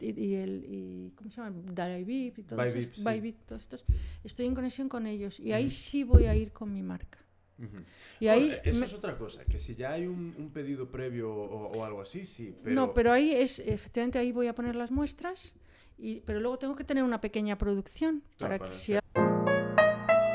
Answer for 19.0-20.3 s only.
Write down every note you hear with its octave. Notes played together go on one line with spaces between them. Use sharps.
A#2 F3 G#3 C5
C#5
D#5
E5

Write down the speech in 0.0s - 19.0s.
y, y el y, ¿cómo se llama? Dayvip y todos Bybip, estos, sí. Bybip, todos estos. Estoy en conexión con ellos y ahí sí voy a ir con mi marca. Ujú. Y ahí Ahora, eso me- es otra cosa, que si ya hay un, un pedido previo o, o algo así, sí, pero... No, pero ahí es, efectivamente, ahí voy a poner las muestras, y, pero luego tengo que tener una pequeña producción Claro, para que para si servir.